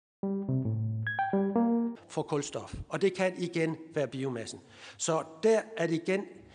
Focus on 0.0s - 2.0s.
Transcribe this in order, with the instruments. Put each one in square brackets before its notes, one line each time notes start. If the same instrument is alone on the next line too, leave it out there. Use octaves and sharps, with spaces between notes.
[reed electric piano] G3
C3
A2
G#6
G5
G3
A#3